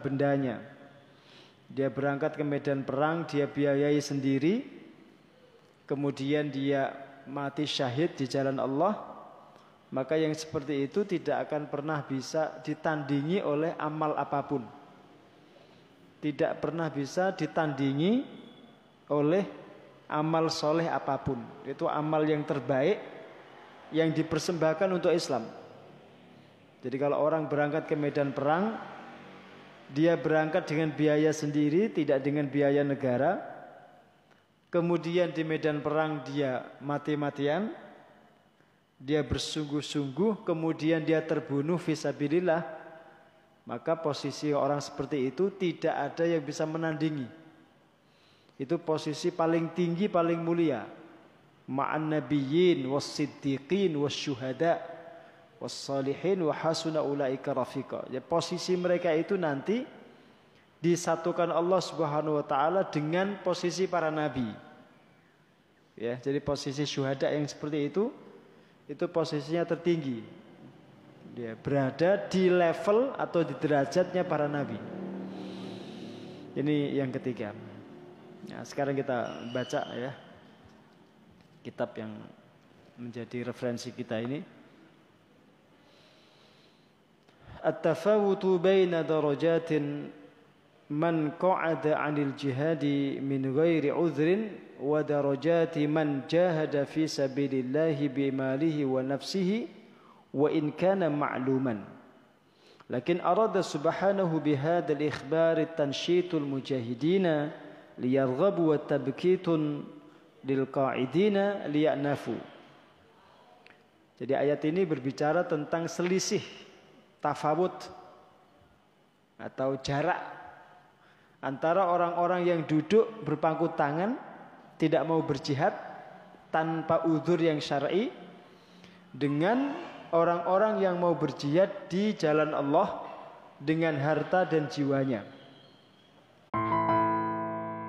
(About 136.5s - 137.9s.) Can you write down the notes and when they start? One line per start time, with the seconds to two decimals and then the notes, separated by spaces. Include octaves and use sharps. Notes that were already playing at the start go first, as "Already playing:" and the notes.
136.54 A2 C6
136.71 E3 B5
136.89 A2 B5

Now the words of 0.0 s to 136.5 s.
bendanya. Dia berangkat ke medan perang, dia biayai sendiri. Kemudian dia mati syahid di jalan Allah maka yang seperti itu tidak akan pernah bisa ditandingi oleh amal apa pun. Tidak pernah bisa ditandingi oleh amal soleh apa pun. Itu amal yang terbaik yang dipersembahkan untuk Islam. Jadi kalau orang berangkat ke medan perang, dia berangkat dengan biaya sendiri, tidak dengan biaya negara. Kemudian di medan perang dia mati-matian, dia bersungguh-sungguh kemudian dia terbunuh visabilillah maka posisi orang seperti itu tidak ada yang bisa menandingi. Itu posisi paling tinggi paling mulia. Ma'an nabiyyin was siddiqin was syuhada was salihin wa hasuna ulaika rafiqa. Ya posisi mereka itu nanti disatukan Allah Subhanahu wa taala dengan posisi para nabi. Ya jadi posisi syuhada yang seperti itu itu posisinya tertinggi. Dia berada di level atau di derajatnya para nabi. Ini yang ketiga. Nah, sekarang kita baca ya kitab yang menjadi referensi kita ini. At-tafawutu baina darajatin man qa'ada 'anil jihadi min ghairi 'udhrin fi sabilillahi bimalihi wa nafsihi wa in kana ma'luman. Lakin arada subhanahu bihadha al-ikhbar tanshitul mujahidina liyarghabu wa tabkitun lil qa'idina liya'nafu. Jadi ayat ini berbicara tentang selisih tafawut atau jarak antara orang-orang yang duduk berpangku tangan tidak mau berjihad tanpa udur yang syar'i dengan orang-orang yang mau berjihad di jalan Allah dengan harta dan jiwanya.